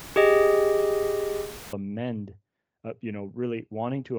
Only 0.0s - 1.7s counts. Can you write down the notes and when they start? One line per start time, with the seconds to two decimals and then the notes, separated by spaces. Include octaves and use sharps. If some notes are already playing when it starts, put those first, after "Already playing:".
0.16 G4 G#4 D#5